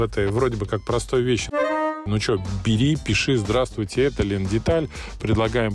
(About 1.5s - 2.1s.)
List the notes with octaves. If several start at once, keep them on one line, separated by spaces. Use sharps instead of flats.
D4
C5
D#5
D#4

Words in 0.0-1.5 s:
этой вроде бы как простой вещи?